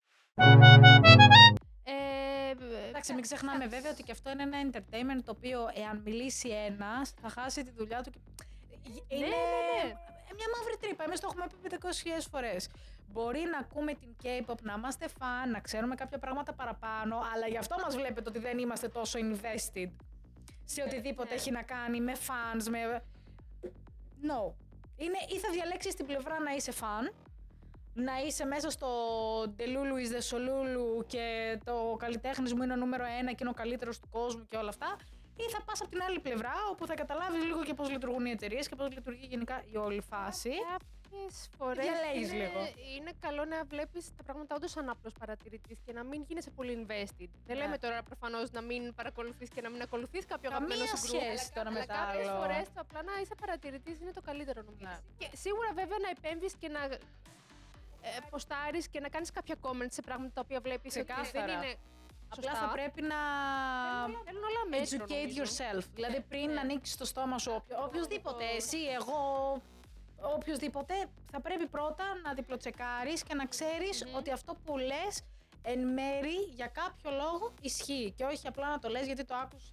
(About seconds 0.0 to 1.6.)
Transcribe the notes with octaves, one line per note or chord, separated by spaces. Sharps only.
A#2 C#3 F#5
F#5
F#5
G#2 B2 E5
G#5
G#5
A#5